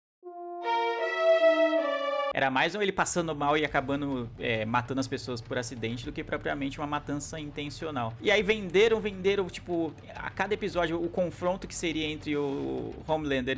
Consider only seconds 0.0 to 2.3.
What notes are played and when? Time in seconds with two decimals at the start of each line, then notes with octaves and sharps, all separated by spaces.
0.25 F4
0.64 A#4
1.01 F#4 E5
1.40 D#4
1.79 C#4 D5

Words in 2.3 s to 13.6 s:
Era mais ele passando mal e acabando é, matando as pessoas por acidente do que propriamente uma matança intencional. E aí venderam, venderam, tipo, a cada episódio o confronto que seria entre o Homelander